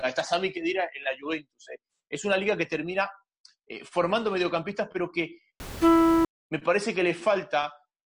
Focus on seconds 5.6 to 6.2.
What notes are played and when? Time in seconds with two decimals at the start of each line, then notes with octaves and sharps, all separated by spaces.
5.82 E4